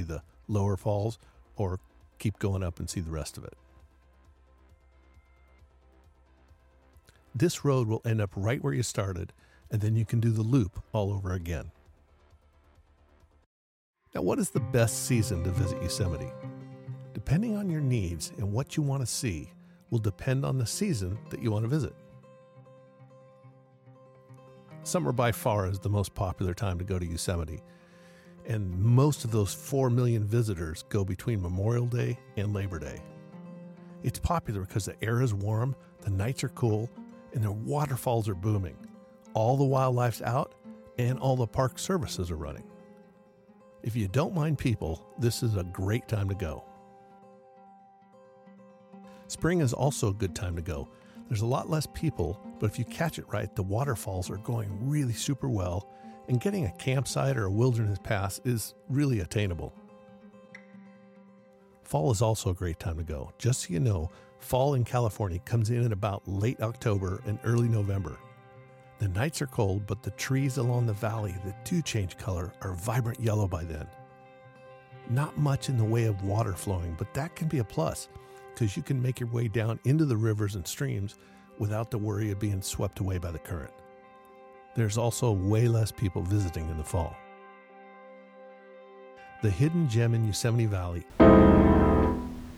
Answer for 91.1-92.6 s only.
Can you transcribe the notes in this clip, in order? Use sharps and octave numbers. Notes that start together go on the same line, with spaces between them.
E1 C2 A3 D#4 E4 C5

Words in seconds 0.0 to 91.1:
the lower falls or keep going up and see the rest of it. This road will end up right where you started, and then you can do the loop all over again. Now, what is the best season to visit Yosemite? Depending on your needs and what you want to see, will depend on the season that you want to visit. Summer by far is the most popular time to go to Yosemite, and most of those 4 million visitors go between Memorial Day and Labor Day. It's popular because the air is warm, the nights are cool, and the waterfalls are booming. All the wildlife's out, and all the park services are running. If you don't mind people, this is a great time to go. Spring is also a good time to go. There's a lot less people, but if you catch it right, the waterfalls are going really super well, and getting a campsite or a wilderness pass is really attainable. Fall is also a great time to go. Just so you know, fall in California comes in at about late October and early November. The nights are cold, but the trees along the valley that do change color are vibrant yellow by then. Not much in the way of water flowing, but that can be a plus because you can make your way down into the rivers and streams without the worry of being swept away by the current. There's also way less people visiting in the fall. The hidden gem in Yosemite Valley